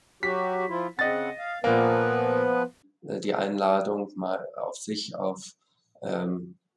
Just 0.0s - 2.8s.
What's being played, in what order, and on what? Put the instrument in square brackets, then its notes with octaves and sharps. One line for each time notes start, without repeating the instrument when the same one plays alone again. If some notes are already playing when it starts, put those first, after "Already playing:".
[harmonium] F#3 F#4 G4 [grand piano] B6
[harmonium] F3 E4 F4
[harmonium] C#3 C4 F#5 [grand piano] D#5 A6
[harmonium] F5
[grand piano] A#2 A#3 [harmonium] F3 B3 B4